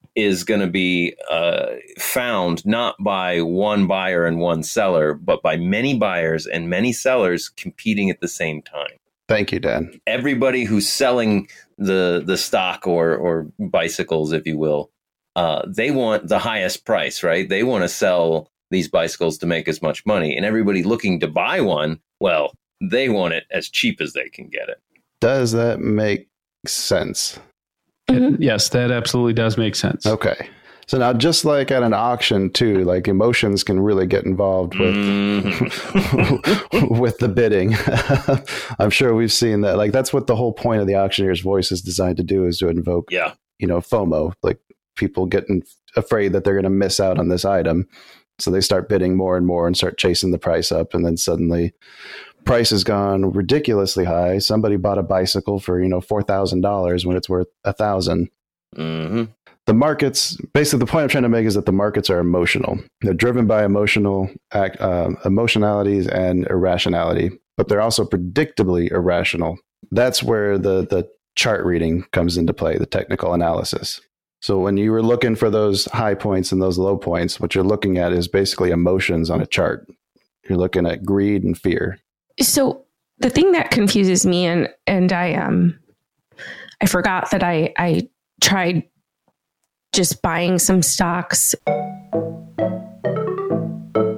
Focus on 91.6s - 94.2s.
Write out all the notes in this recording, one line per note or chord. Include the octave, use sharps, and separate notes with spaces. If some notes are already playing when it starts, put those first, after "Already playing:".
D#3 G3 F#5
A2 E3 A3
A2 F#3 A3 E5
C3 E3 G3 D#5
A4
F#4
G4
A2 E3 A3
A2 F#3 A3 A4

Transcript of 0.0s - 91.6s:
is going to be uh, found not by one buyer and one seller, but by many buyers and many sellers competing at the same time Thank you, Dan. everybody who's selling the the stock or or bicycles, if you will, uh, they want the highest price, right? They want to sell these bicycles to make as much money, and everybody looking to buy one, well, they want it as cheap as they can get it. Does that make sense? It- yes, that absolutely does make sense. Okay. So now, just like at an auction too, like emotions can really get involved with Mhm. with the bidding. I'm sure we've seen that. Like that's what the whole point of the auctioneer's voice is designed to do is to invoke, yeah. you know, FOMO, like people getting afraid that they're going to miss out on this item. So they start bidding more and more and start chasing the price up, and then suddenly price has gone ridiculously high. Somebody bought a bicycle for you know four thousand dollars when it's worth a thousand. Hmm the markets basically the point i'm trying to make is that the markets are emotional. They're driven by emotional act, uh, emotionalities and irrationality but they're also predictably irrational. That's where the the chart reading comes into play the technical analysis. So when you were looking for those high points and those low points what you're looking at is basically emotions on a chart. You're looking at greed and fear So the thing that confuses me and and I um I forgot that I I tried just buying some stocks